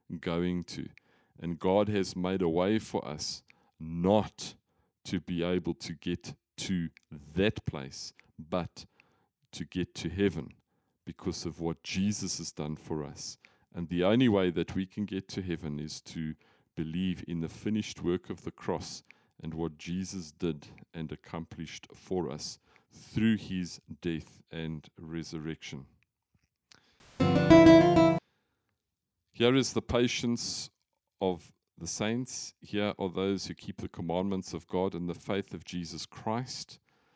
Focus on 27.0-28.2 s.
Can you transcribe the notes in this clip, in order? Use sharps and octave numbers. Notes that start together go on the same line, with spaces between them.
G2 D3 F3 C4
D4
E4
E4
F4
E4